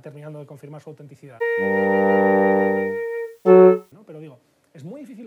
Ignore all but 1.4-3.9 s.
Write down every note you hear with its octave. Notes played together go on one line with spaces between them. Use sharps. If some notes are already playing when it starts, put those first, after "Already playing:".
Already playing: A#4
G2
F#3 A4